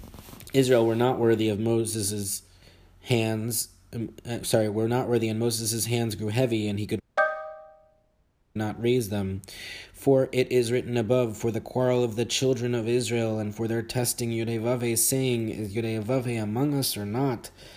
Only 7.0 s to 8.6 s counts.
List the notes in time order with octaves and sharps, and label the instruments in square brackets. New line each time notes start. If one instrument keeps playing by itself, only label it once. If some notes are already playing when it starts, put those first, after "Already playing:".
[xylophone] D5 D#5 G5 D6 D#6 G6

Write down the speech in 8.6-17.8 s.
not raise them. For it is written above, for the quarrel of the children of Israel, and for their testing Yudevave, saying, Is Yudevave among us or not?